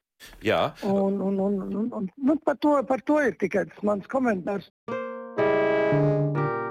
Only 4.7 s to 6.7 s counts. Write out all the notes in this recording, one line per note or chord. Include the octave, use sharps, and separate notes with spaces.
A#3 C5
C#3 G3 G#3 E4
D3
A#2 G4 A#4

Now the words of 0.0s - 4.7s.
Jā. Un, un, un, un, un, nu, par, to, par to ir tikai tas mans komentārs,